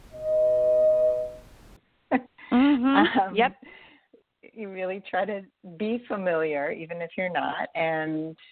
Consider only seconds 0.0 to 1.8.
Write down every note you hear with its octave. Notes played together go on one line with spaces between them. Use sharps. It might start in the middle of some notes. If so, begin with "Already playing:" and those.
B2 D#5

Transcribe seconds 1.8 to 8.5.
Mm-hmm. mm-hmm. um, yep. You really try to be familiar, even if you're not, and